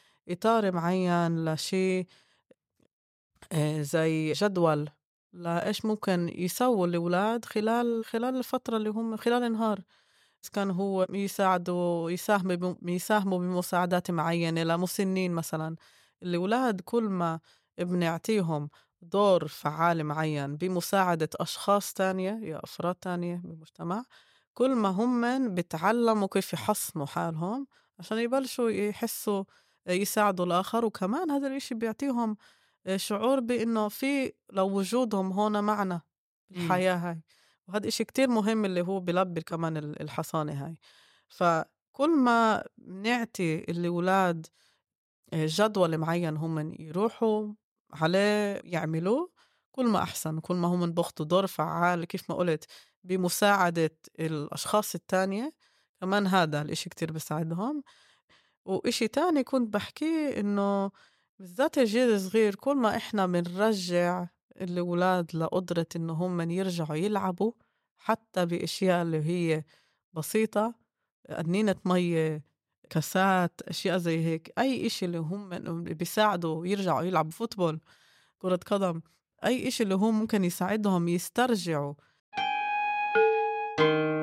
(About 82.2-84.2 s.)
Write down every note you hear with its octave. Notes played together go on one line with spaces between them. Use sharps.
G5 G#5
A4
D#3 C6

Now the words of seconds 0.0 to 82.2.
إطار معين لشي آه، زي جدول لإيش ممكن يسووا الأولاد خلال خلال الفترة اللي هم خلال النهار. إذا كان هو يساعدوا يساهموا يساهموا بمساعدات معينة لمسنين مثلا. الأولاد كل ما بنعطيهم دور فعال معين بمساعدة أشخاص تانية يا أفراد تانية بالمجتمع كل ما هم بتعلموا كيف يحصنوا حالهم عشان يبلشوا يحسوا يساعدوا الآخر. وكمان هذا الإشي بيعطيهم شعور بإنه في لو وجودهم هون معنا الحياة هاي. وهذا إشي كتير مهم اللي هو بلبي كمان الحصانة هاي. فكل ما نعطي الأولاد جدول معين هم يروحوا عليه يعملوه كل ما أحسن كل ما هم بياخدوا دور فعال. كيف ما قلت بمساعدة الأشخاص التانية. كمان هذا الإشي كتير بساعدهم. وإشي تاني كنت بحكيه إنه بالذات الجيل الصغير كل ما إحنا بنرجع الأولاد لقدرة إنه هم يرجعوا يلعبوا حتى بأشياء اللي هي بسيطة قنينة مية كاسات أشياء زي هيك. أي إشي اللي هم بيساعدوا يرجعوا يلعبوا فوتبول كرة قدم أي إشي اللي هو ممكن يساعدهم يسترجعوا